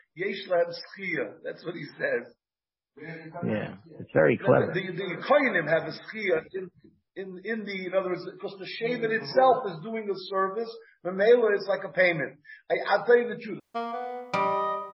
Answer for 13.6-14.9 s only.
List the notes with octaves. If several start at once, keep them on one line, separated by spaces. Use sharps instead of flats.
A#3
B3
G3 D#5